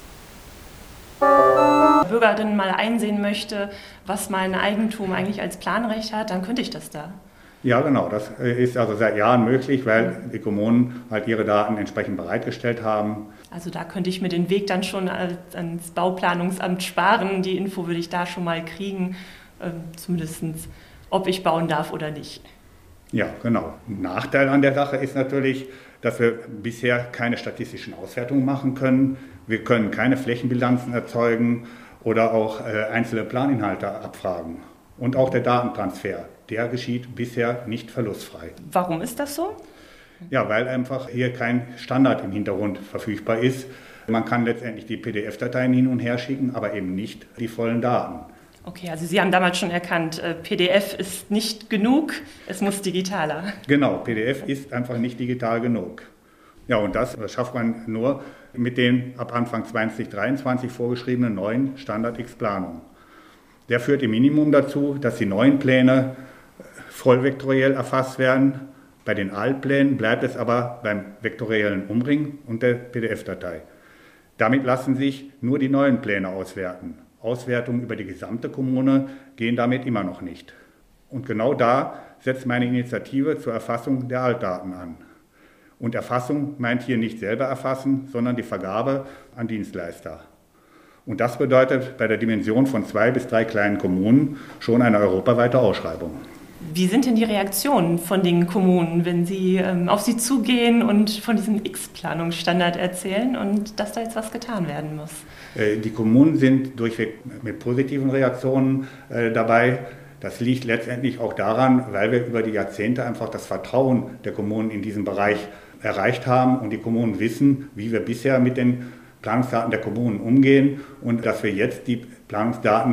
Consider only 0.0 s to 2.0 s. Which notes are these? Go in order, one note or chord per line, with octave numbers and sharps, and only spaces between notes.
C#4 G4 D5
C3
D4 E6
D#4